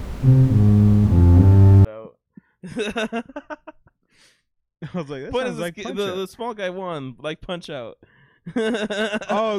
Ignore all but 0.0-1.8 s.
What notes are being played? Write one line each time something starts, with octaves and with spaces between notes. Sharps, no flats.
C3
G#2
F2
G2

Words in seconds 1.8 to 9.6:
out. I was like, that but sounds like the, Punch the, Out. the small guy won, like punch out. Oh,